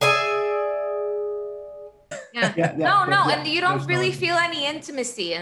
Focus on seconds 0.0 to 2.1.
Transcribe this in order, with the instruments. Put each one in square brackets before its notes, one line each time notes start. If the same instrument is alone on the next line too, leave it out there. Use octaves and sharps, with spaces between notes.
[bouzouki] G#4 D5 E5 G#5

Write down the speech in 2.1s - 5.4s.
Yeah. Yeah, yeah, no, no, yeah, and you don't there's no- really feel any intimacy in